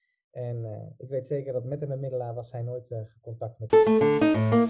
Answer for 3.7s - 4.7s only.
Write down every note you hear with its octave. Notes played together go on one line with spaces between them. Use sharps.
A4
A3
D3
D#4
A2
A#3